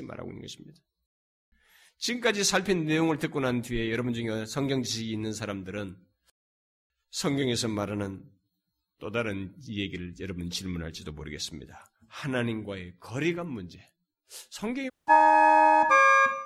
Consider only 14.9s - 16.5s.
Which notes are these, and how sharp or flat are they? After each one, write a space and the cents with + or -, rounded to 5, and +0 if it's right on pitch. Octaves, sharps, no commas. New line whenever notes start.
D#4 +0 G#5 +35
C#5 -35 D6 +25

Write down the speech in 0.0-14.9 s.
말하고 있는 것입니다. 지금까지 살핀 내용을 듣고 난 뒤에 여러분 중에 성경 지식이 있는 사람들은 성경에서 말하는 또 다른 얘기를 여러분 질문할지도 모르겠습니다. 하나님과의 거리감 문제. 성경에